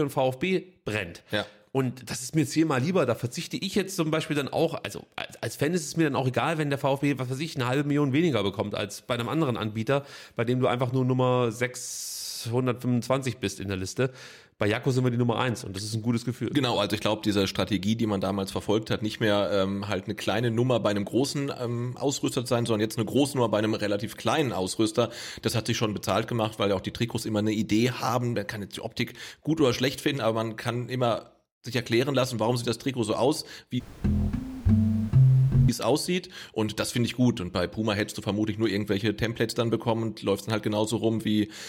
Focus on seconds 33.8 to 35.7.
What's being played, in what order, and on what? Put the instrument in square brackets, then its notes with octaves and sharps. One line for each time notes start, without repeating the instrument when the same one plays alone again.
[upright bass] E1
C4
G2 A3
C3
D#1 C3